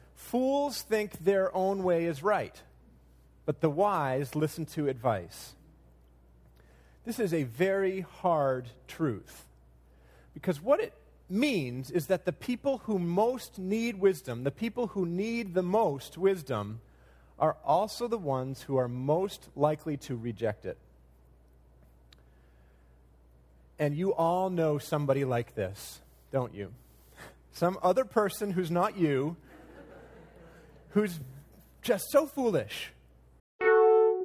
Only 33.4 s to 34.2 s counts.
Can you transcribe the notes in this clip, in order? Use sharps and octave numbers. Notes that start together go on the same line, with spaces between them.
F#4 A4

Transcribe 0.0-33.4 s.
Fools think their own way is right, but the wise listen to advice. This is a very hard truth. Because what it means is that the people who most need wisdom, the people who need the most wisdom, are also the ones who are most likely to reject it. And you all know somebody like this, don't you? some other person who's not you, who's just so foolish.